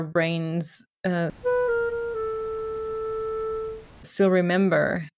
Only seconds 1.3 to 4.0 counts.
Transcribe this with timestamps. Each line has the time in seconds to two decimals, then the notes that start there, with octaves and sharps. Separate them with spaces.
1.45 B4
1.68 A#4
1.91 A#4
2.14 A4